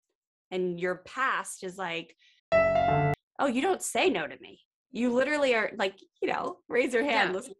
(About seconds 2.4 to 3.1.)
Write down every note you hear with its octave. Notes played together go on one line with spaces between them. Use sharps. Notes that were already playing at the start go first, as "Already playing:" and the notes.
F#1 E5
F5
D3